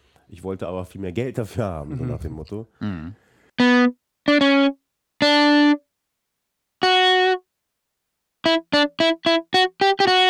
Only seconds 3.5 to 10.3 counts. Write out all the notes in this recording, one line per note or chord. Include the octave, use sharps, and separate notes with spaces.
B3
D4
C#4
D4
F#4
E4
D4
E4
E4
F#4
G4
G4
F#4